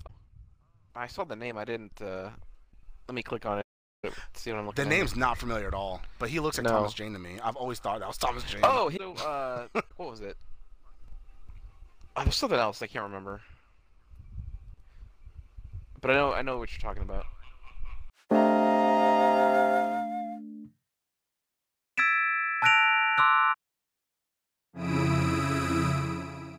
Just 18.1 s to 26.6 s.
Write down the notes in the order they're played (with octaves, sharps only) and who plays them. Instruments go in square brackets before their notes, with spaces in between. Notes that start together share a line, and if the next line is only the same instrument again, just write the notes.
[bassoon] C3 [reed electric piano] A3 D4 [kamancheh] D#5 A#5 [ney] F5
[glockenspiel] E6 G#6 A6 B6 D7 E7
A5 E6 F#6 A#6 D7 F7
C6 D6 E6 F#6
[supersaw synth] F2 C#3 E4 D#6 E6 D7